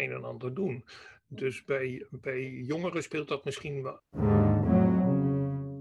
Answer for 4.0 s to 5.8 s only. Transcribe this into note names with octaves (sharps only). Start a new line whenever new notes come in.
D#2 G#2 D3
F2 A2 F#3
C#3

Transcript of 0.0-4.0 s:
een en ander doen. Dus bij, bij jongeren speelt dat misschien